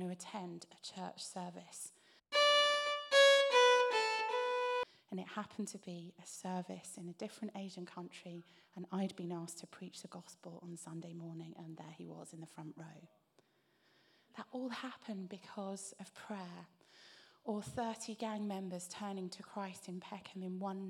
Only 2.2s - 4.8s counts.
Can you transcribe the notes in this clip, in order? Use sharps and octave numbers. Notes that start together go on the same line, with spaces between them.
D5
C#5
B4
A4
B4